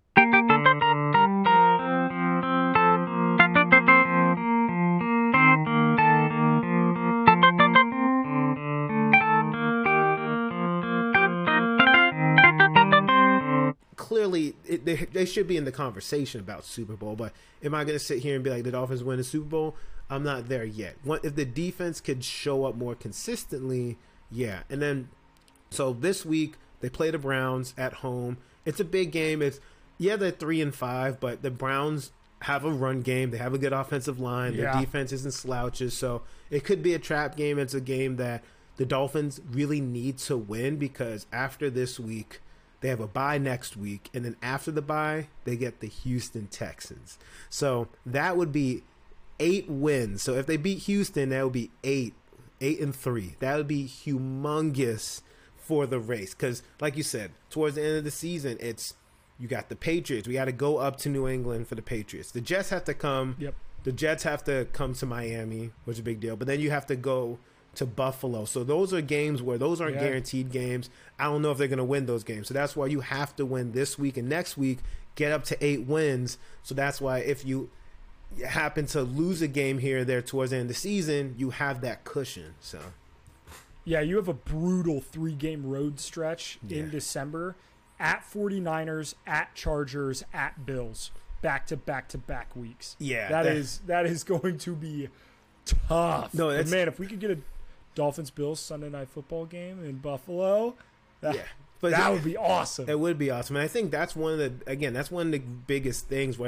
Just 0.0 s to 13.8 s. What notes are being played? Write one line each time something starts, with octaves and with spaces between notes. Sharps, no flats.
A#3 G4 G5
G4 G5
D3 A4 A5
C5 C6
D3 A#4 A#5
G3 A#4 A#5
F3 A#4 A#5
C4
F3
C4
F3 A4 A5
A#3
F3 F4 F5
D4 D5
A#3 C4 C5
C4 C5
F3
A#3
F3
A#3
D#3 C4 C5
A#3
D#3 A4 A5
A#3
F3
A#3
F3 A4 A5
C5 C6
A#3 D5 D6
C5 C6
C4
D3
D3
A3
G5
D#3 A4 A5
A#3
D#3 G4 G5
A#3
F3
A#3
F3 G4 G5
A#3 D#4 D#5
C4 F5
G5
F4 F5
D#3
G5
D#3 F4 F5
G4 G5
G3 A#4 A#5
D5 D6
C4 C5 C6
D3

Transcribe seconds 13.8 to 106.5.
clearly it, they they should be in the conversation about Super Bowl. But am I going to sit here and be like the Dolphins win the Super Bowl? I'm not there yet. What if the defense could show up more consistently? Yeah, and then so this week they play the Browns at home. It's a big game. It's yeah, they're three and five, but the Browns have a run game. They have a good offensive line. Their Yeah. defense isn't slouches, so it could be a trap game. It's a game that the Dolphins really need to win because after this week, they have a bye next week, and then after the bye, they get the Houston Texans. So that would be eight wins. So if they beat Houston, that would be eight, eight and three. That would be humongous for the race because, like you said, towards the end of the season, it's you got the Patriots. We got to go up to New England for the Patriots. The Jets have to come. Yep. The Jets have to come to Miami, which is a big deal. But then you have to go to Buffalo. So those are games where those aren't Yeah. guaranteed games. I don't know if they're going to win those games. So that's why you have to win this week and next week, get up to eight wins. So that's why if you happen to lose a game here or there towards the end of the season, you have that cushion. So Yeah, you have a brutal three game road stretch Yeah. in December at 49ers, at Chargers, at Bills, back to back to back weeks. yeah, that is that is going to be tough. No, But that's- man, if we could get a Dolphins Bills Sunday night football game in Buffalo, that, yeah. But that yeah, would be awesome. It would be awesome. And I think that's one of the again, that's one of the biggest things where